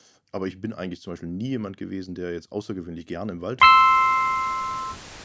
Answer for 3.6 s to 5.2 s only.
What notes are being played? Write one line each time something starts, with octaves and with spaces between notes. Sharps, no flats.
C6 E6 C7